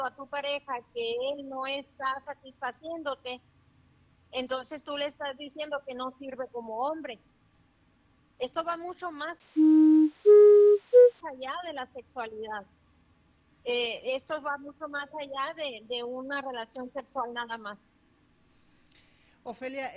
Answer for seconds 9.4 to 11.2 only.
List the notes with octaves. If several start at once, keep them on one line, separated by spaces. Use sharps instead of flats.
D#4
G#4
B4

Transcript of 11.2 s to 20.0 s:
allá de la sexualidad. Eh, esto va mucho más allá de, de una relación sexual nada más. Ofelia,